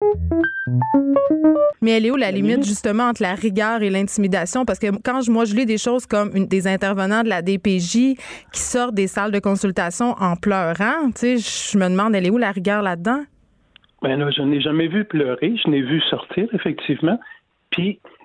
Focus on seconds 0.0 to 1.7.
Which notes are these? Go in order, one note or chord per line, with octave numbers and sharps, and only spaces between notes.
G#4
E2
E4
G6
B2
A5
C#4
C#5
D#4
D#4
D5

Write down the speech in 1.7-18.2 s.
Mais elle est où la, La limite, limite? justement entre la rigueur et l'intimidation? Parce que quand je, moi je lis des choses comme une, des intervenants de la DPJ qui sortent des salles de consultation en pleurant, tu sais, je me demande elle est où la rigueur là-dedans? Ben là, je n'ai jamais vu pleurer, je n'ai vu sortir, effectivement. Puis,